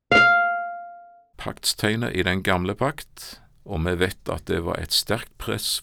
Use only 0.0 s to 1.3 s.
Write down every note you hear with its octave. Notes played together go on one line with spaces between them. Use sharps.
F5